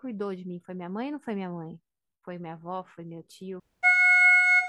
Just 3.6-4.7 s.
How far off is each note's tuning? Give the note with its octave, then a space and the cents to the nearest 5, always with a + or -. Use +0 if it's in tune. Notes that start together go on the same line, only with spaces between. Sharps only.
F#5 -30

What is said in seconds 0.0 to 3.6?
cuidou de mim? Foi minha mãe ou não foi minha mãe? Foi minha avó, foi meu tio,